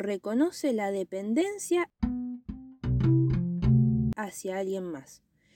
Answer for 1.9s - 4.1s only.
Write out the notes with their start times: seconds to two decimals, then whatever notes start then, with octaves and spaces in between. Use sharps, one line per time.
2.03 B3
2.49 C4
2.83 B1
3.00 C3 E4
3.30 F3 F4
3.62 D2 C3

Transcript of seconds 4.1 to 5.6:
hacia alguien más.